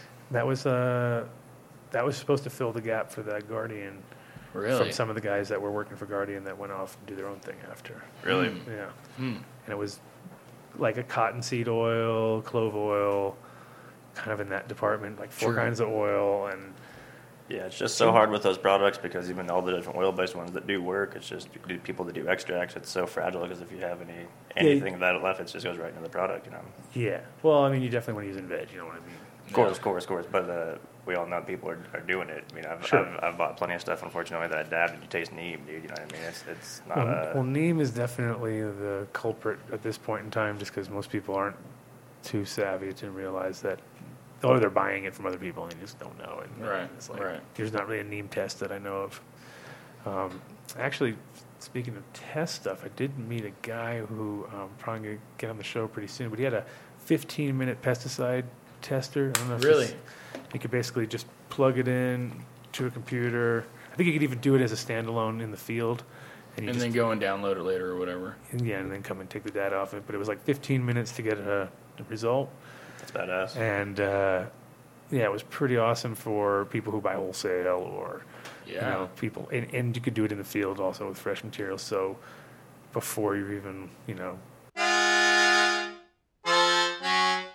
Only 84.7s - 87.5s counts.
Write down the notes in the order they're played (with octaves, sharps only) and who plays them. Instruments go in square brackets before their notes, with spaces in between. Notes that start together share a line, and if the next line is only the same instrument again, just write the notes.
[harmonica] G#3 F4 F#5
F3 A4 C5
F#3 C#4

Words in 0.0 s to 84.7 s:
That was uh, that was supposed to fill the gap for that Guardian Really? from some of the guys that were working for Guardian that went off and do their own thing after. Really? Yeah, Hmm. and it was like a cottonseed oil, clove oil, kind of in that department, like four Sure. kinds of oil, and Yeah, it's just so hard with those products because even all the different oil-based ones that do work, it's just do people that do extracts. It's so fragile because if you have any anything of that left, it just goes right into the product. You know. yeah. Well, I mean, you definitely want to use it in veg. You know what I mean? Of course, of course, of course. But uh, we all know people are, are doing it. I mean, I've, Sure. I've, I've bought plenty of stuff, unfortunately, that I dabbed and you taste neem, dude. You know what I mean? It's it's not. Well, uh, well, neem is definitely the culprit at this point in time, just because most people aren't too savvy to realize that, or they're buying it from other people and you just don't know. And Right, It's like, right. There's not really a neem test that I know of. Um, actually, speaking of test stuff, I did meet a guy who um, probably gonna get on the show pretty soon, but he had a 15 minute pesticide tester. I don't know if Really? You could basically just plug it in to a computer. I think you could even do it as a standalone in the field. you And just- then go and download it later or whatever. and yeah, and then come and take the data off it. But it was like 15 minutes to get a, a result, it's badass. and uh, yeah, it was pretty awesome for people who buy wholesale or you know people, and, and you could do it in the field also with fresh materials. So before you even you know,